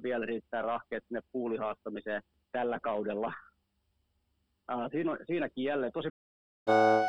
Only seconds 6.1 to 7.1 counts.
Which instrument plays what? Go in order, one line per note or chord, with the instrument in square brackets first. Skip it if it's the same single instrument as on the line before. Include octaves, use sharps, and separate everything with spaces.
[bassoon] A2 [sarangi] F#5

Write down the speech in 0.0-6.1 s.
vielä riittää rahkeet sinne puulihaastamiseen tällä kaudella. Uh, siinä on, siinäkin jälleen tosi